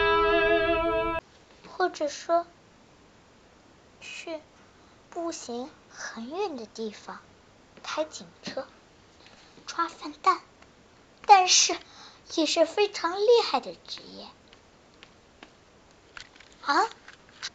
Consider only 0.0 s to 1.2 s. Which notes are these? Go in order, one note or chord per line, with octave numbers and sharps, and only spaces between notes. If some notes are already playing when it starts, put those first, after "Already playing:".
Already playing: E4 G#4
A4